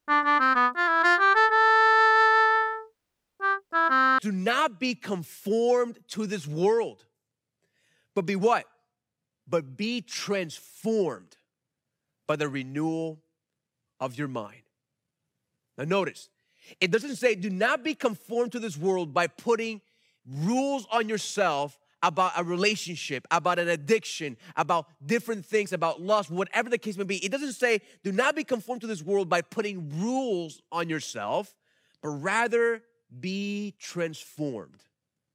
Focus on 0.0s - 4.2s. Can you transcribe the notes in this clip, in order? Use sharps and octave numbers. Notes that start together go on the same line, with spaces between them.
D4
D4
C4
B3
F4
E4
F4
G4
A4
A4
G4
E4
C4